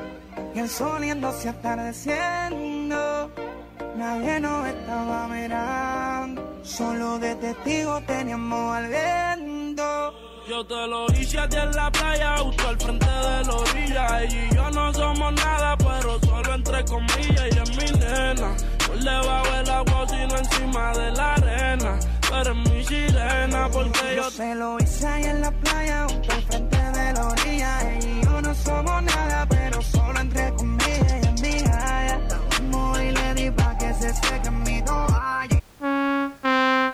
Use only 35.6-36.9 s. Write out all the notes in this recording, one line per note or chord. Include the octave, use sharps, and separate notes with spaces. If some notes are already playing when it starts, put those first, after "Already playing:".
C#4
C4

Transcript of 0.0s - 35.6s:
y el sol yéndose atardeciendo. Nadie nos estaba mirando, solo de testigo teníamos al viento. Yo te lo hice a ti en la playa, justo al frente de la orilla. Ella y yo no somos nada, pero solo entre comillas. Ella es mi nena, debajo del agua, sino encima de la arena. Pero es mi sirena, porque yo Yo se lo hice ahí en la playa, justo al frente de la orilla. Ella y yo no somos nada, pero solo entre comillas. Ella es mi gaya. Vamos y le di pa' que se seque mi toalla.